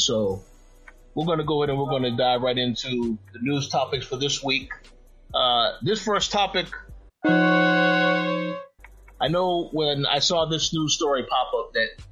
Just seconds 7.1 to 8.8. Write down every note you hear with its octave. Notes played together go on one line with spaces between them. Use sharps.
F3 D#4 C5 C#5 F#5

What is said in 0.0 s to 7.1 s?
So we're going to go ahead and we're going to dive right into the news topics for this week. Uh, this first topic,